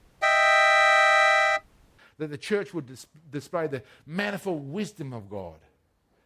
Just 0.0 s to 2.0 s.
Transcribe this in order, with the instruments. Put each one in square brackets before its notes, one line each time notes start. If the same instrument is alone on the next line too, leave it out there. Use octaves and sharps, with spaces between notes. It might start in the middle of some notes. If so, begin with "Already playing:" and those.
[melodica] D#5 E5 G5